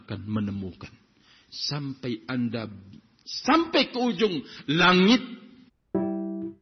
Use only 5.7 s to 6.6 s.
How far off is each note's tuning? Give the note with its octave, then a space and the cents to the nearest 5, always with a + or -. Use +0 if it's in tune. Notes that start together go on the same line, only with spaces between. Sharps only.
G3 -15 E4 -5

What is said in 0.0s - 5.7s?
akan menemukan. Sampai Anda sampai ke ujung langit